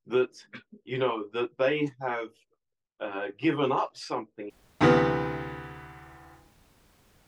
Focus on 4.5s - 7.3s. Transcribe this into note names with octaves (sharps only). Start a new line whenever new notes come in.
D2 C3 E3 B3 B4 F6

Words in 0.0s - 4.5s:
that you know that they have uh, given up something